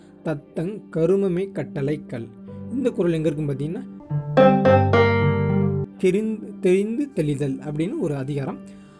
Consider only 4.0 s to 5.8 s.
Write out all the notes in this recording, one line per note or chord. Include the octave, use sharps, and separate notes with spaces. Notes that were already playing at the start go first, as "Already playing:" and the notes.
Already playing: D4
D3
G3 C4
G2 C4
A#3 D4
D3
G3